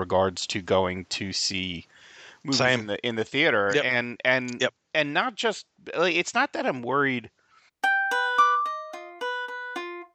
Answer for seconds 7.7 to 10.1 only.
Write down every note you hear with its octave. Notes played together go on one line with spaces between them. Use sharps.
G5
B4
D6
D#5
F4
B4
B4
F4